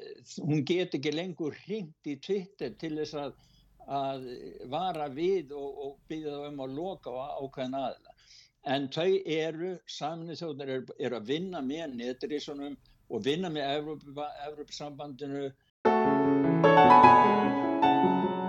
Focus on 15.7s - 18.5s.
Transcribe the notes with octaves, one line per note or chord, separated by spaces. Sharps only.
A3 F#4 A4
C#3
C#3
E3
D4 A4 C#5
F#5 A5
B2
G#5 B5
B2 G#5 B5
G#3
C#4
E4
C#3 F#5 A5
F#3
F#3